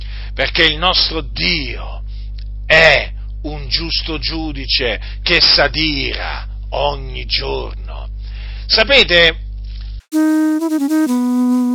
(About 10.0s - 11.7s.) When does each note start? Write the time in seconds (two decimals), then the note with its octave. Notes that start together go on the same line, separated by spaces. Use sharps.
10.13 D#4
10.60 E4
10.70 D#4
10.79 C#4
10.89 D#4
11.08 B3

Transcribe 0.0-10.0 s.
perché il nostro Dio è un giusto giudice che s'adira ogni giorno. Sapete,